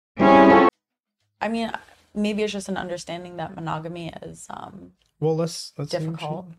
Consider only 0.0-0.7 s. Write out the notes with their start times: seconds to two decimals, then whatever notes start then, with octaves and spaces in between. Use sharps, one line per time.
0.20 G3 C4 C#4 E4 G#4
0.50 C4 F4 A4 C#5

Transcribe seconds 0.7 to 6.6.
I mean, maybe it's just an understanding that monogamy is. Um, well, let's let's see what, difficult.